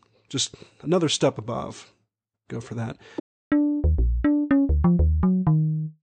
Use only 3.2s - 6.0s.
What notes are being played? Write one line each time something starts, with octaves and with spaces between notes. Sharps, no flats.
D4
D#2
A#1
D4
C#4
D2
F3
D#2
F#3
D#3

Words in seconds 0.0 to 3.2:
just another step above. Go for that.